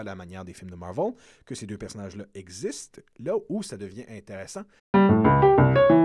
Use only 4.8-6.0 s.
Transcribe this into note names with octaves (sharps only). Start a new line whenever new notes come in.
G3
A2
C#2
G4
C2
C#5
E3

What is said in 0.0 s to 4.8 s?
la manière des films de Marvel, que ces deux personnages-là existent. Là où ça devient intéressant,